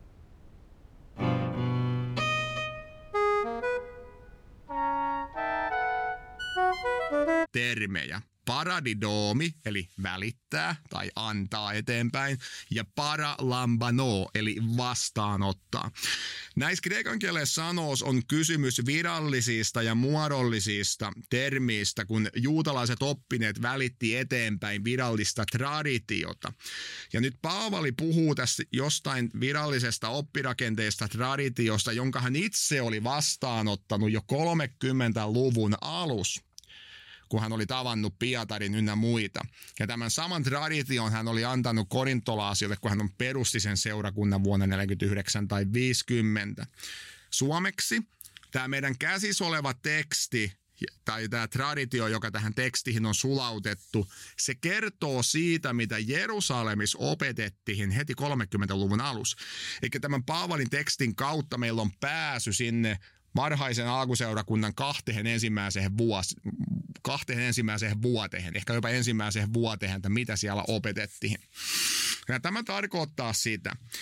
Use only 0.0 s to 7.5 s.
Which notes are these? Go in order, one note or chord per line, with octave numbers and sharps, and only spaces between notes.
G2 B2 F3
B2
D#5
G#4
A#3
B4
C#4 A#5
D#4 A#4 E5 G5 A5
A4 B4 F5 F#5
F#6
F#4
C6
B4
E5
D4
E4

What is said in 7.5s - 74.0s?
termejä paradidoomi, eli välittää tai antaa eteenpäin, ja paralambano, eli vastaanottaa. Näissä kreikan kielen sanoos on kysymys virallisista ja muodollisista termiistä, kun juutalaiset oppineet välitti eteenpäin virallista traditiota. Ja nyt Paavali puhuu tässä jostain virallisesta oppirakenteesta traditiosta, jonka hän itse oli vastaanottanut jo 30-luvun alussa kun hän oli tavannut Pietarin ynnä muita. Ja tämän saman tradition hän oli antanut korintolaasille, kun hän on perusti sen seurakunnan vuonna 49 tai 50. Suomeksi tämä meidän käsissä oleva teksti tai tämä traditio, joka tähän tekstiin on sulautettu, se kertoo siitä, mitä Jerusalemissa opetettiin heti 30-luvun alussa. Eli tämän Paavalin tekstin kautta meillä on pääsy sinne varhaisen alkuseurakunnan kahteen ensimmäiseen, vuosi, kahteen ensimmäiseen vuoteen, ehkä jopa ensimmäiseen vuoteen, että mitä siellä opetettiin. Ja tämä tarkoittaa sitä,